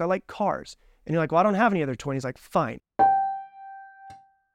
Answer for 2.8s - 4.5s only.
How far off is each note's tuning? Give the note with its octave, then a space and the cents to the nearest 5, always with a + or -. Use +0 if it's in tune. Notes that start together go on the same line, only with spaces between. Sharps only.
G5 -10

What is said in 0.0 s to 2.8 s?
I like cars. And you're like, well, I don't have any other toy. And he's like, fine.